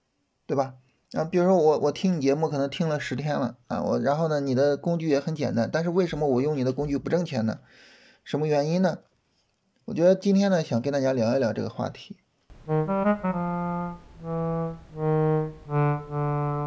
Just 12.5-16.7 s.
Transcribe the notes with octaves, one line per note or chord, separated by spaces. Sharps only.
D#3
G3
G#3
F#3
F3
E3
D#3
D3
D3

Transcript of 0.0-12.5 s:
对吧？啊，比如说我我听你节目可能听了十天了啊，我然后呢，你的工具也很简单，但是为什么我用你的工具不挣钱呢？什么原因呢？我觉得今天呢，想跟大家聊一聊这个话题